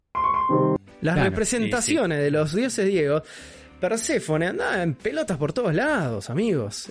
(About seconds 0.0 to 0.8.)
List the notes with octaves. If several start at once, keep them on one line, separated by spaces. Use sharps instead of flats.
C6
C#6
C6
C3 D#3 G3 C4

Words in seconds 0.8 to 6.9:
Las Claro, representaciones de los dioses griegos, Perséfone andaba en pelotas por todos lados, amigos.